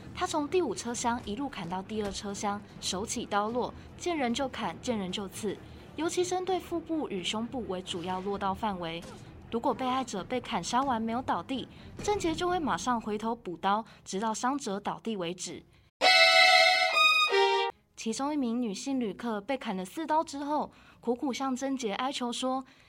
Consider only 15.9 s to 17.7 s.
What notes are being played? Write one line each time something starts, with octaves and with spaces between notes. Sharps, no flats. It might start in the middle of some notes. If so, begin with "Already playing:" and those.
E5 F#5 C7
D#6
G4 A#4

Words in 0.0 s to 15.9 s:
他从第五车厢一路砍到第二车厢，手起刀落，见人就砍，见人就刺，尤其针对腹部与胸部为主要落刀范围。如果被害者被砍杀完没有倒地，郑捷就会马上回头补刀，直到伤者倒地为止。